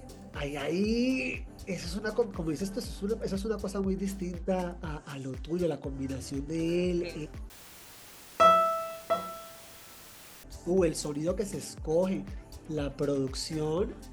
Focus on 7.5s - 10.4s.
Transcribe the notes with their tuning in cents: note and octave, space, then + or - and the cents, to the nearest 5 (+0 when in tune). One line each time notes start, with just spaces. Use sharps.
E5 -5
E5 +10